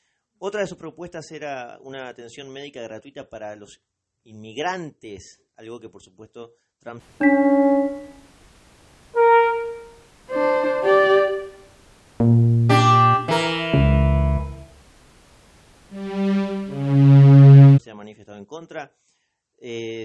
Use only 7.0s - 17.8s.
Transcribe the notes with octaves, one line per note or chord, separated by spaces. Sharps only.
C#4 D4 B6
A#4
D4 C5
G4 D5
A#2
D4 G4
E3 A#4
C#2
G3
C#3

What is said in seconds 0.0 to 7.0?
Otra de sus propuestas era una atención médica gratuita para los inmigrantes, algo que por supuesto Trump